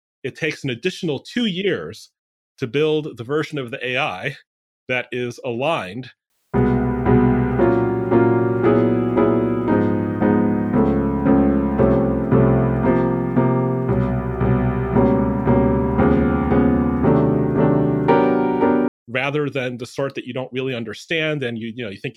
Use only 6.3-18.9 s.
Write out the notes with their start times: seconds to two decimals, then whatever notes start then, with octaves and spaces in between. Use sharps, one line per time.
6.54 C2 B2 G#3 B3
7.05 C2 B2 G#3 B3
7.59 A#2 F#3 A#3 C#4 F4
8.11 A#2 F#3 A#3 C#4 F4
8.63 A#2 F#3 B3 E4 G#4
9.16 A#2 F#3 B3 E4 G#4
9.68 G#2 F3 G#3 B3 D#4
10.21 G#2 F3 G#3 B3 D#4
10.73 C#2 C#3 F3 A3
11.25 C#2 C#3 F3 A3
11.78 C2 C3 F3 A3 C#4
12.31 C2 C3 F3 A3 C#4
12.83 C3 F3 A#3
13.36 C3 F3 A#3
13.88 C2 B2 F#3
14.40 C2 B2 F#3
14.93 C#2 B2 G3 A#3 C#4
15.45 C#2 B2 G3 A#3 C#4
15.98 D#2 C#3 F3 G#3 B3
16.51 D#2 C#3 F3 G#3 B3
17.03 C3 D#3 F#3 A3 D4
17.56 C3 D#3 F#3 A3 D4
18.08 F#3 B3 D4 G4 A#4
18.61 F#3 B3 D4 G4 A#4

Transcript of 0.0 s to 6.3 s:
it takes an additional two years to build the version of the AI that is aligned